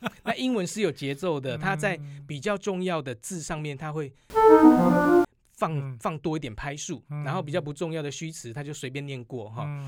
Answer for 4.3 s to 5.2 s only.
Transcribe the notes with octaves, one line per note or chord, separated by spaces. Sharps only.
A4
D#4
B3
F3
D4
F4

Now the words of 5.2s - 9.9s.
放放多一点拍数，然后比较不重要的虚词，他就随便念过哈。